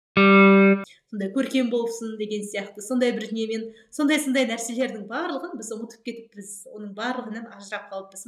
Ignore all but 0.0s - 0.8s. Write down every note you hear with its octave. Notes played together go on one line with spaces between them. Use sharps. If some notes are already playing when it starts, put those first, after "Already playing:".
G3